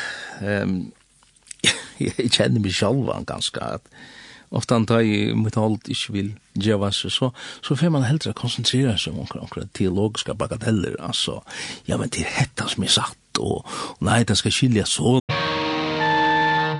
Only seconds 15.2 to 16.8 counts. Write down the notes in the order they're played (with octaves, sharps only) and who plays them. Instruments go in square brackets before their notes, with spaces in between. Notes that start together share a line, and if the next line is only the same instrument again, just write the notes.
[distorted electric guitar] D#3 C#5
[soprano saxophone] A5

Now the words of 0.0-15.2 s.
um, jeg kjenner meg sjalva ganske, at ofte han tar i mitt hold ikke vil gjøre seg, så, så får man heldre konsentrere seg om omkring teologiske bagateller, altså, ja, men det er hetta som er satt og, og nei, det skal skilja så